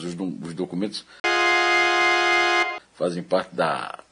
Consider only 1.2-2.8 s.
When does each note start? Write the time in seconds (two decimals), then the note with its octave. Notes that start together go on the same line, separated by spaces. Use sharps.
1.24 F4 G#4 D#5 F#5 C6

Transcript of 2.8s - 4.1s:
fazem parte da.